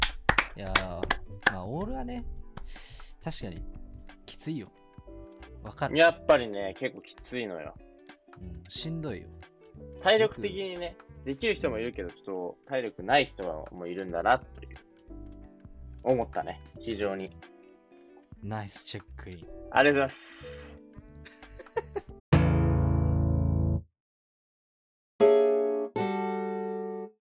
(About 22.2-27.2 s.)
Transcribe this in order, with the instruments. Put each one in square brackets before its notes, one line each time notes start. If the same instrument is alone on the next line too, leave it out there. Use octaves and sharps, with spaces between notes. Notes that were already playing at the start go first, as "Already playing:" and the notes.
[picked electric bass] A1 E2 C#3 E3
[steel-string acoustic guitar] A#3 D4 G4 G#4 C#5 E5
G3 F#4 A4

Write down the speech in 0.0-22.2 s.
やー、まあ、オールはね、確かに、きついよ。わかる。やっぱりね、結構きついのよ。うん、しんどいよ。体力的にね、できる人もいるけど、ちょっと体力ない人もいるんだな、という、思ったね。非常に。ナイスチェックイン。ありがとうございます。